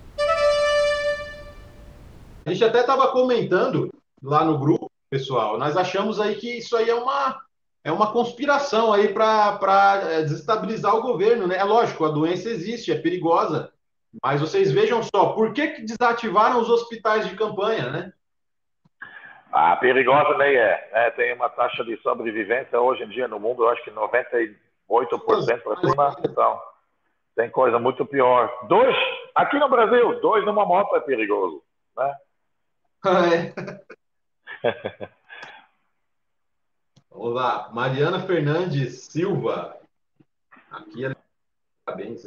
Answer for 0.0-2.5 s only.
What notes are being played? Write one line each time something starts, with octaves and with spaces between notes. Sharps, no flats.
D5
E5
D5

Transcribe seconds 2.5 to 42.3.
gente até estava comentando lá no grupo, pessoal, nós achamos aí que isso aí é uma, é uma conspiração aí para é, desestabilizar o governo, né? É lógico, a doença existe, é perigosa, mas vocês vejam só, por que, que desativaram os hospitais de campanha, né? Ah, perigosa nem é. Né? Tem uma taxa de sobrevivência hoje em dia no mundo, eu acho que 98% para cima. Então, tem coisa muito pior. Dois, aqui no Brasil, dois numa moto é perigoso né? Ah, é. Vamos lá, Mariana Fernandes Silva. Aqui é parabéns,